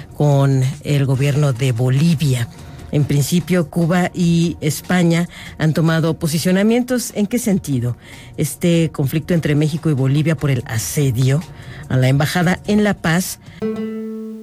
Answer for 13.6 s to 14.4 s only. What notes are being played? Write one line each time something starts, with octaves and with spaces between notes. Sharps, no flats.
A3
A3